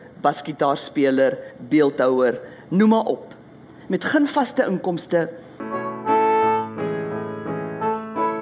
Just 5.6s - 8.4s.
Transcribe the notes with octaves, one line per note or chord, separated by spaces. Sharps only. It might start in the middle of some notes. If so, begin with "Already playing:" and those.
Already playing: B2 A3 C#4 E4
B2 C#5
A3 C#4 E4 A4
A2
E3 G#3 C#4 G#4
A2
E3 G#3 C#4 G#4
A3 A4
E4 A4 B4 C#5